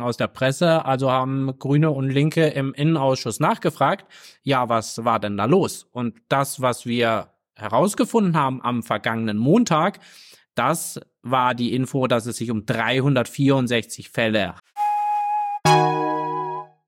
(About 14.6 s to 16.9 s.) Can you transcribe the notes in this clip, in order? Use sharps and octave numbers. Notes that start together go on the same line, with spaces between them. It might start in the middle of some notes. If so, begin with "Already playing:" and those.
G#5
D#3 F#4 G#5 B5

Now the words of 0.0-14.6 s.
aus der Presse, also haben Grüne und Linke im Innenausschuss nachgefragt, ja, was war denn da los? Und das, was wir herausgefunden haben am vergangenen Montag, das war die Info, dass es sich um 364 Fälle